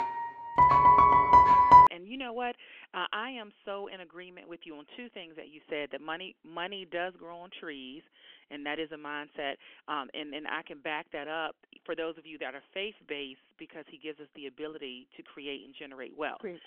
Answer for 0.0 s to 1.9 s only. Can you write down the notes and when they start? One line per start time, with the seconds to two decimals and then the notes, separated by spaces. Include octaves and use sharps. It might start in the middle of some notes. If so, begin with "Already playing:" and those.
Already playing: A#5
0.58 B5
0.71 C#6
0.85 B5
0.98 C#6
1.12 B5
1.33 B5
1.72 B5